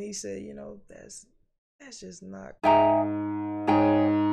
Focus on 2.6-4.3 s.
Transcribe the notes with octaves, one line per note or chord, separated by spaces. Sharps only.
G#2 G#4 E5 G5 A#5
G#2 G#4 C#5 G5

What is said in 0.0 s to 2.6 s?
he said, you know, that's that's just not